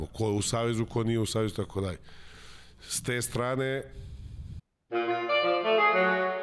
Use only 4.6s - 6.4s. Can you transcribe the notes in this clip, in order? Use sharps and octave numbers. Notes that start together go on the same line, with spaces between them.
A#2
F4
D5
F3
A3
G#4
F#3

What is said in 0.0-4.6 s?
Ko je u Savezu, ko nije u Savezu, tako dalje. S te strane,